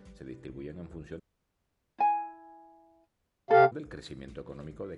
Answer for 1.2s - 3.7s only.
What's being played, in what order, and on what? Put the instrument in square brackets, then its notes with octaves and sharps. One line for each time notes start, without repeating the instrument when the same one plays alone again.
[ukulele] E4 G#5
[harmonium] C3 G4 F5 [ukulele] A4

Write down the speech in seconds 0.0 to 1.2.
se distribuyen en función